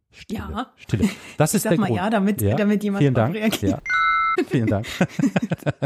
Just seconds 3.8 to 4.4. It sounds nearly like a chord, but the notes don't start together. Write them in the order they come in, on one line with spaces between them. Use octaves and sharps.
C7 F#6 E6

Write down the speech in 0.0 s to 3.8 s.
Stille. Ja. Stille. Das ist Sag der mal Grund. ja, damit, damit jemand vielen Dank. reagiert.